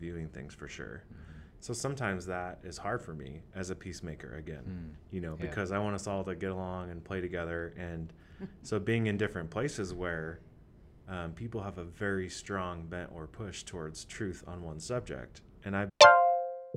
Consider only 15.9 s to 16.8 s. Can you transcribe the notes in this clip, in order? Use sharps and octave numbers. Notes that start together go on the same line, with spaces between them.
C5 D5 F5 A5 C6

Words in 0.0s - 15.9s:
viewing things for sure. So sometimes that is hard for me as a peacemaker again, Mm. you know, Yeah. because I want us all to get along and play together. And so being in different places where um, people have a very strong bent or push towards truth on one subject. And I've